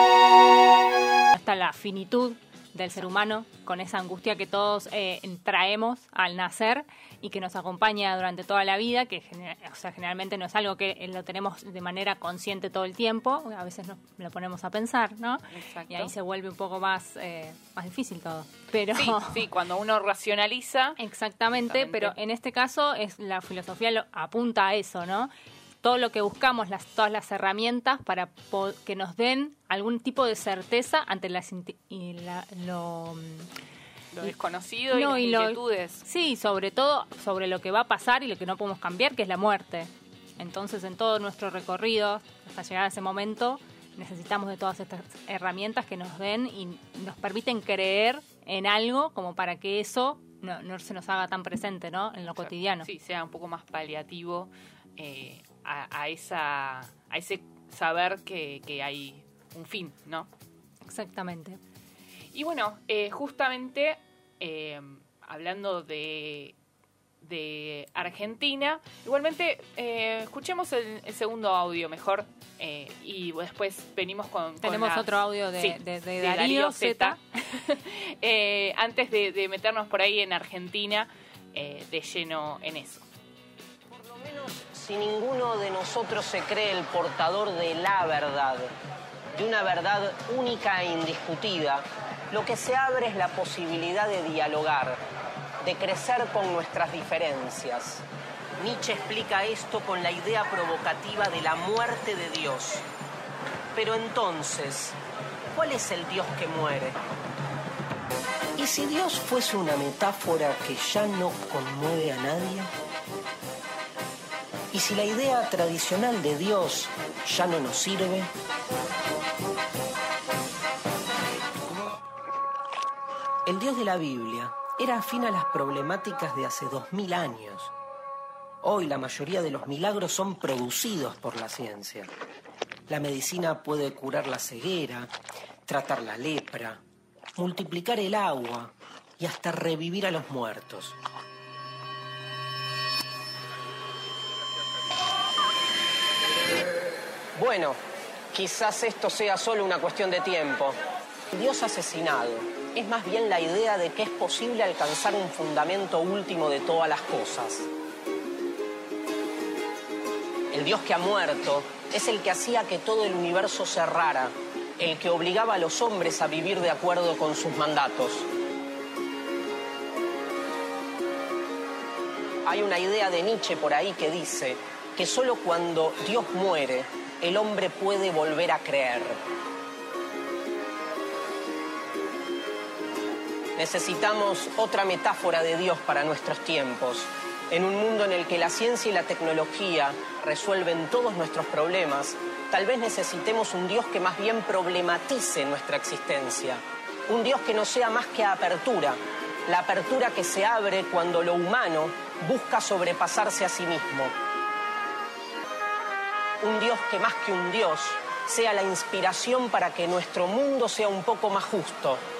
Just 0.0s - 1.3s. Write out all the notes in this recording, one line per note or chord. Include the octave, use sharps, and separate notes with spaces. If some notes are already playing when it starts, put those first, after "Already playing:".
Already playing: B3 F#4 A#5
G#5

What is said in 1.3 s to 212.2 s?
Está la finitud del ser humano, con esa angustia que todos eh, traemos al nacer y que nos acompaña durante toda la vida, que o sea, generalmente no es algo que eh, lo tenemos de manera consciente todo el tiempo, a veces nos lo ponemos a pensar, ¿no? Y ahí se vuelve un poco más, eh, más difícil todo. Pero, sí, cuando uno racionaliza. Exactamente, pero en este caso es la filosofía lo, apunta a eso, ¿no? Todo lo que buscamos, las, todas las herramientas para que nos den algún tipo de certeza ante las y lo, desconocido y las inquietudes. sí, sobre todo sobre lo que va a pasar y lo que no podemos cambiar, que es la muerte. Entonces, en todo nuestro recorrido, hasta llegar a ese momento, necesitamos de todas estas herramientas que nos den y nos permiten creer en algo como para que eso no, se nos haga tan presente ¿no? en lo cotidiano. Sí, sea un poco más paliativo eh, a, esa, a ese saber que, hay un fin, ¿no? Exactamente. Y bueno, eh, justamente eh, hablando de, de Argentina, igualmente escuchemos el, segundo audio mejor y después venimos con... Tenemos otro audio de, Darío, Z. antes de meternos por ahí en Argentina de lleno en eso si ninguno de nosotros se cree el portador de la verdad, de una verdad única e indiscutida, lo que se abre es la posibilidad de dialogar, de crecer con nuestras diferencias. Nietzsche explica esto con la idea provocativa de la muerte de Dios. Pero entonces, ¿cuál es el Dios que muere? ¿Y si Dios fuese una metáfora que ya no conmueve a nadie? Y si la idea tradicional de Dios ya no nos sirve, el Dios de la Biblia era afín a las problemáticas de hace dos mil años. Hoy la mayoría de los milagros son producidos por la ciencia. La medicina puede curar la ceguera, tratar la lepra, multiplicar el agua y hasta revivir a los muertos. Bueno, quizás esto sea solo una cuestión de tiempo. Dios asesinado es más bien la idea de que es posible alcanzar un fundamento último de todas las cosas. El Dios que ha muerto es el que hacía que todo el universo cerrara, el que obligaba a los hombres a vivir de acuerdo con sus mandatos. Hay una idea de Nietzsche por ahí que dice que solo cuando Dios muere el hombre puede volver a creer. Necesitamos otra metáfora de Dios para nuestros tiempos. En un mundo en el que la ciencia y la tecnología resuelven todos nuestros problemas, tal vez necesitemos un Dios que más bien problematice nuestra existencia. Un Dios que no sea más que apertura, la apertura que se abre cuando lo humano busca sobrepasarse a sí mismo un Dios que más que un Dios sea la inspiración para que nuestro mundo sea un poco más justo,